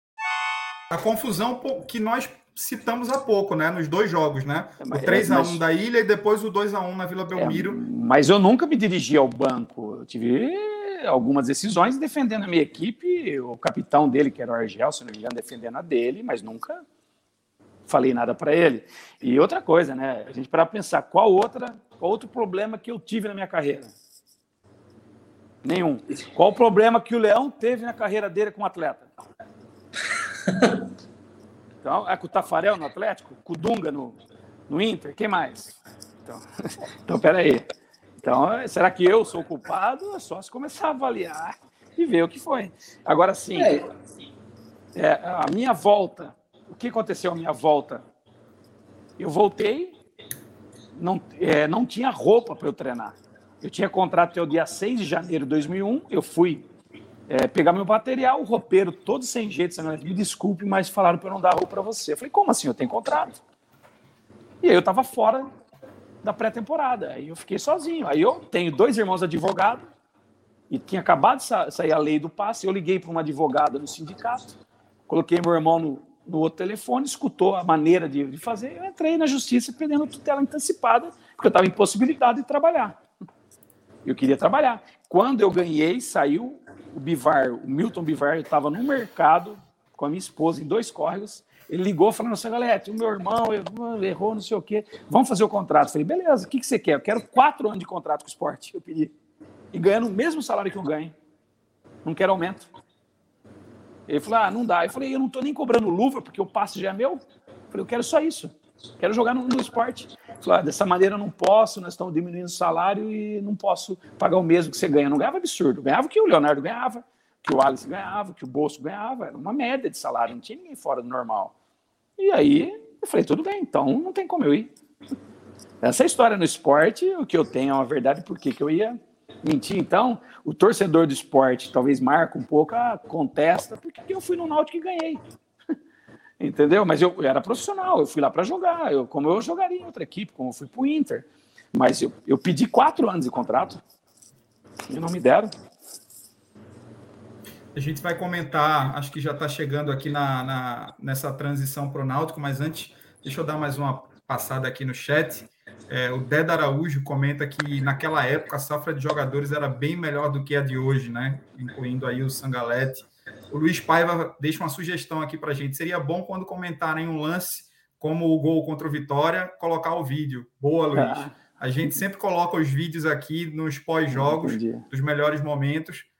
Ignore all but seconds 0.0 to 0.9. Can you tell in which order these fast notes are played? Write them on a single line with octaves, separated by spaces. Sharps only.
A5 C#6 F#5 D#6 C6